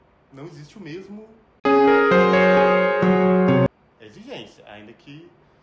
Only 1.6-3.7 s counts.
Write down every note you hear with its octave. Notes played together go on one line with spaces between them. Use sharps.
C#4 G#4
A#4
F#3 C5
C#5
G#4
F#3
C3 C#5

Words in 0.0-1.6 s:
não existe o mesmo